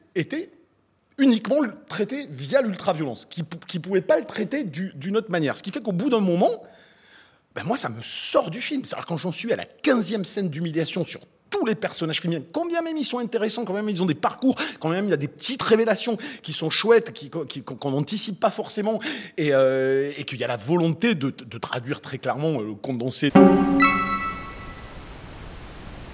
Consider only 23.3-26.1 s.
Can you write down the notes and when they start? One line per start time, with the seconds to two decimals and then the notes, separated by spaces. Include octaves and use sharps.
23.35 F#3 G3 C#4 G4
23.80 C#6 E6 B6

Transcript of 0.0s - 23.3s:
étaient uniquement traités via l'ultraviolence, qui ne pouvaient pas le traiter du- d'une autre manière. Ce qui fait qu'au bout d'un moment, ben moi, ça me sort du film. C'est-à-dire quand j'en suis à la 15e scène d'humiliation sur tous les personnages féminins, combien même ils sont intéressants, quand même ils ont des parcours, quand même il y a des petites révélations qui sont chouettes, qu'on n'anticipe pas forcément, et, euh, et qu'il y a la volonté de, traduire très clairement, euh, le condensé